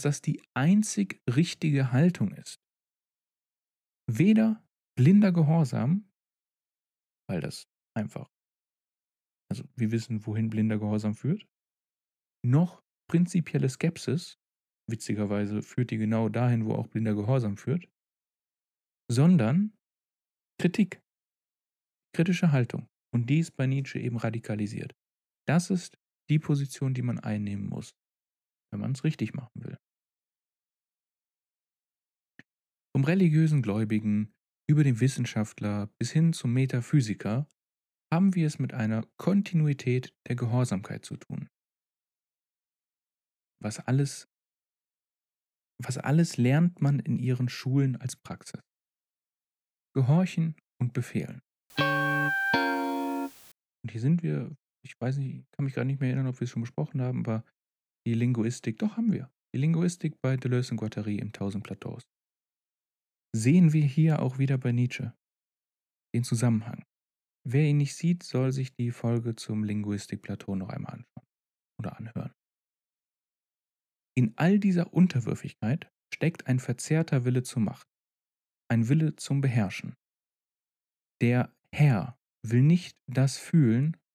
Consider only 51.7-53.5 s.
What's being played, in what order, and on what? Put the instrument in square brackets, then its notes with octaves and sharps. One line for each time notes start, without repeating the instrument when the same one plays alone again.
[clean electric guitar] D3 C#5 [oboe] G5
[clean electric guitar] C#4 F4 A#4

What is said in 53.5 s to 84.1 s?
Und hier sind wir, ich weiß nicht, ich kann mich gerade nicht mehr erinnern, ob wir es schon besprochen haben, aber die Linguistik, doch haben wir. Die Linguistik bei Deleuze und Guattari im Tausend Plateaus. Sehen wir hier auch wieder bei Nietzsche den Zusammenhang. Wer ihn nicht sieht, soll sich die Folge zum Linguistik-Plateau noch einmal anschauen oder anhören. In all dieser Unterwürfigkeit steckt ein verzerrter Wille zur Macht, ein Wille zum Beherrschen. Der Herr will nicht das fühlen,